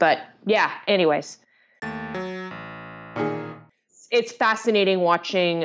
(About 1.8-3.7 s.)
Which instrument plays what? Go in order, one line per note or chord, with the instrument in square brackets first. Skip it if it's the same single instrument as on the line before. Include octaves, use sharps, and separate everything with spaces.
[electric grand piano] D#2 A3 A6
F#3
A1
[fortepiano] A#2 D#3 G#4